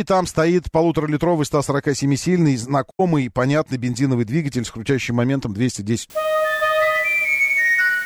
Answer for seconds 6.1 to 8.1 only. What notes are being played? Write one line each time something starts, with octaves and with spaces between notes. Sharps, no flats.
D#5
A6
D#5
B6
D7
C#7
A#6
F#6